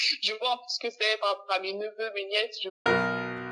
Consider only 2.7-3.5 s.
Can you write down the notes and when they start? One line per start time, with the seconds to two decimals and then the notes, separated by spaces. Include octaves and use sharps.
2.86 B1 B2 F#3 A#4